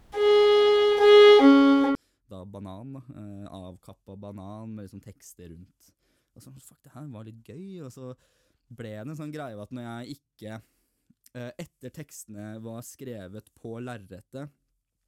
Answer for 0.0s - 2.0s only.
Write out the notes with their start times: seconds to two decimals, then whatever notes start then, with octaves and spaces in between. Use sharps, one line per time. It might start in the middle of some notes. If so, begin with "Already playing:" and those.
0.16 G#4
1.00 G#4
1.41 C#4